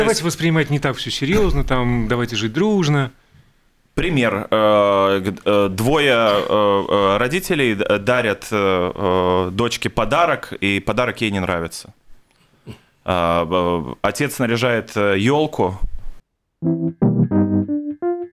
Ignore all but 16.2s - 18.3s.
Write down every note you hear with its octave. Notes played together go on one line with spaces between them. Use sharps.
E3 C4 E4
B2 D#3 E3 G3 A#3
G2 G3 B3 D#4
D4
F4